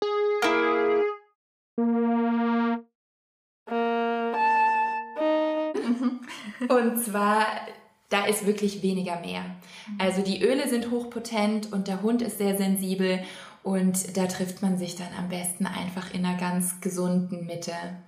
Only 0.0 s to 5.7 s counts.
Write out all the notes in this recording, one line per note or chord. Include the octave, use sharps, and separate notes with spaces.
G#4
A#3 E4
A#3
A#3
A5
D#4